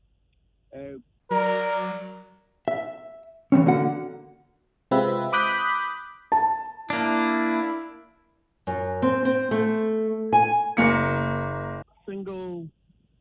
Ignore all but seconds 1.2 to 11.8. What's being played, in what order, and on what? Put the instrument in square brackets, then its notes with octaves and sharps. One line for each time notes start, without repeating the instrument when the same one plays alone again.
[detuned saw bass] F#3 [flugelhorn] A#4 [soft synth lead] D5
[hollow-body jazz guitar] E5
E3 G3 C4 C#4
D3 A#3 F#4 F#5
[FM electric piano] C3 G#3 C4 F4 B4 E5
B5 D6 D#6 F#6 G6 B6
[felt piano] A5
[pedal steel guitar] A#3 D4 [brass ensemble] E4
[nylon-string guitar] F#2
C4
C4
A3
G#5
[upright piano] F#1 A#3 C#7